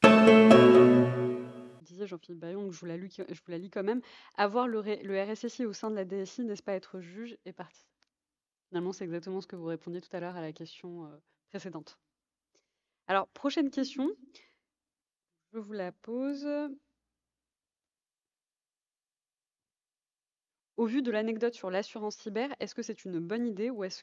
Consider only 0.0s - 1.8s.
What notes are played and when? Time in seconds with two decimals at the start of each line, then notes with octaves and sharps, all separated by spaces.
0.04 A3 A4 C#5
0.27 A3
0.51 B2 C#5 E5
0.74 B2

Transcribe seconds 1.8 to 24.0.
disiez, Jean-Philippe Bayon, donc je vous, la je vous la lis quand même. Avoir le, RSSI au sein de la DSI, n'est-ce pas être juge et parti? Finalement, c'est exactement ce que vous répondiez tout à l'heure à la question euh, précédente. Alors, prochaine question. Je vous la pose. Au vu de l'anecdote sur l'assurance cyber, est-ce que c'est une bonne idée ou est-ce